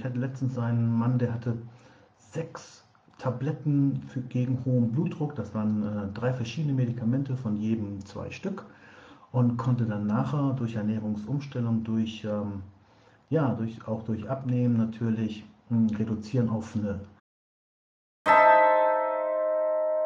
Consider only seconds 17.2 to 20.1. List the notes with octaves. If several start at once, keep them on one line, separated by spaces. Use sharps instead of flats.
D#4 C5 E5 A5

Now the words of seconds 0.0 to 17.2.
Ich hatte letztens einen Mann, der hatte sechs Tabletten für, gegen hohen Blutdruck. Das waren äh, drei verschiedene Medikamente, von jedem zwei Stück. Und konnte dann nachher durch Ernährungsumstellung, durch, ähm, ja, durch, auch durch Abnehmen natürlich mh, hm, reduzieren auf eine